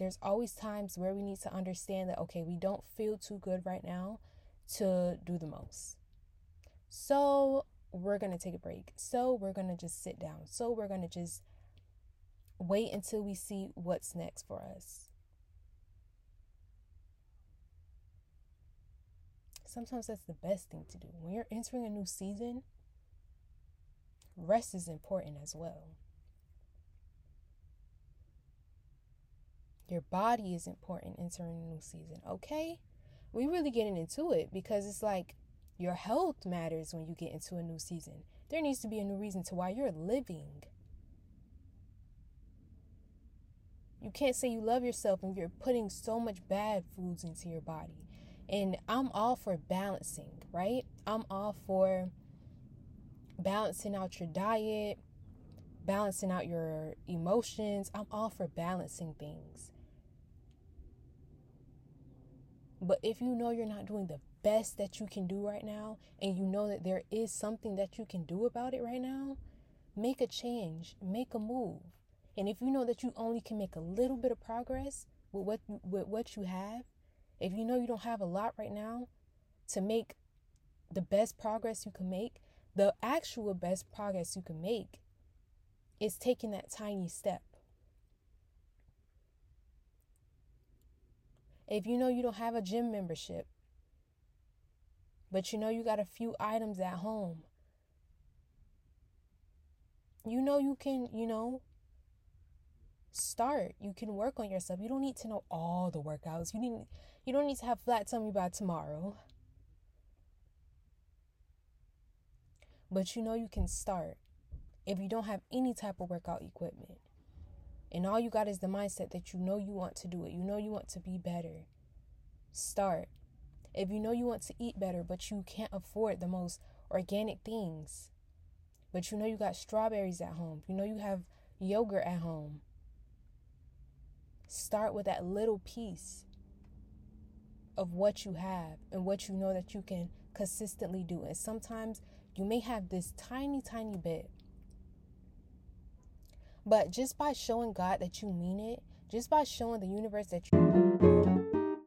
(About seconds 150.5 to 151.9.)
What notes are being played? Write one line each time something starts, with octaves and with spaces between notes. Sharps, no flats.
E3 F3 G#3 B3 D4
F#3 G3 F4 B4
F2 B2 F3 D#4 G#4 C#5
F#3 C#4 C#5 F#5
A4
D#4 G4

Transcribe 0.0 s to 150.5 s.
There's always times where we need to understand that okay, we don't feel too good right now to do the most. So we're going to take a break. So we're going to just sit down. So we're going to just wait until we see what's next for us. Sometimes that's the best thing to do. When you're entering a new season, rest is important as well. Your body is important entering a new season, okay? We really getting into it because it's like your health matters when you get into a new season. There needs to be a new reason to why you're living. You can't say you love yourself and you're putting so much bad foods into your body. And I'm all for balancing, right? I'm all for balancing out your diet, balancing out your emotions. I'm all for balancing things. But if you know you're not doing the best that you can do right now, and you know that there is something that you can do about it right now, make a change, make a move. And if you know that you only can make a little bit of progress with what with what you have, if you know you don't have a lot right now to make the best progress you can make, the actual best progress you can make is taking that tiny step. If you know you don't have a gym membership, but you know you got a few items at home, you know you can, you know, start. You can work on yourself. You don't need to know all the workouts. You need you don't need to have flat tummy by tomorrow. But you know you can start if you don't have any type of workout equipment. And all you got is the mindset that you know you want to do it. You know you want to be better. Start. If you know you want to eat better, but you can't afford the most organic things, but you know you got strawberries at home, you know you have yogurt at home, start with that little piece of what you have and what you know that you can consistently do. And sometimes you may have this tiny, tiny bit. But just by showing God that you mean it, just by showing the universe that